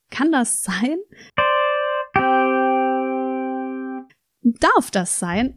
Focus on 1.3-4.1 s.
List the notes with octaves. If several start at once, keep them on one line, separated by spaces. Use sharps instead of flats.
C5 D5
C4 G4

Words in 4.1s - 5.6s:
Darf das sein?